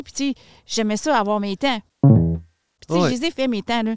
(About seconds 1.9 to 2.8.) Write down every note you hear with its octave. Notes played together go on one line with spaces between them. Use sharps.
C#3
A2
E2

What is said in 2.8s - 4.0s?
Puis, Ouais. je les ai fait, mes temps. Là.